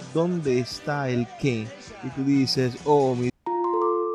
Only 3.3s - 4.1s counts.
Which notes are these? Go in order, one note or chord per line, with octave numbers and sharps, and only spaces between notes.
F4 A#5
C6
A4
D6